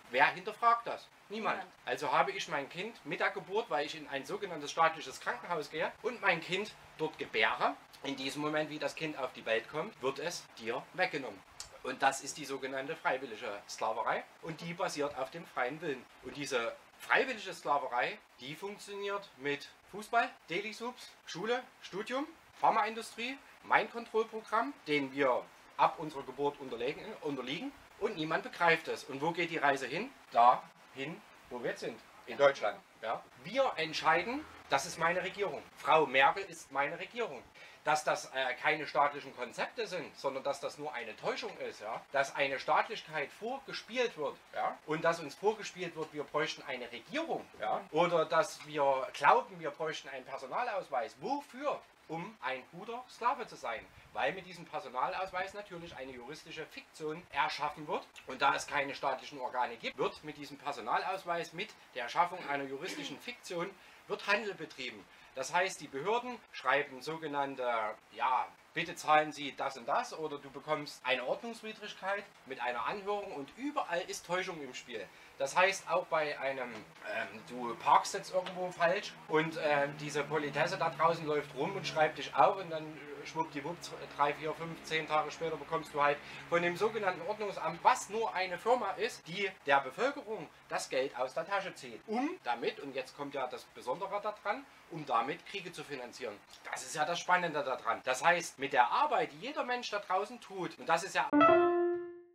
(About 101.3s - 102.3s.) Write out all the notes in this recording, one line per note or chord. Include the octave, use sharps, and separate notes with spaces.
D4
E5
F4